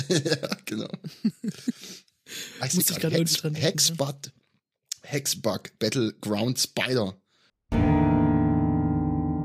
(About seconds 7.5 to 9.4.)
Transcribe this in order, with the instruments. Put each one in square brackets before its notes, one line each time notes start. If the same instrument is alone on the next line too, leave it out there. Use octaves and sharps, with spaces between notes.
[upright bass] A1 A#3 [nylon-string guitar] E2 D3 D#3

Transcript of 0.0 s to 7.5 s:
ja, genau. Ich Muss ich gerade Hex, dran denken, Hexbug, Hexbug, Battleground Spider,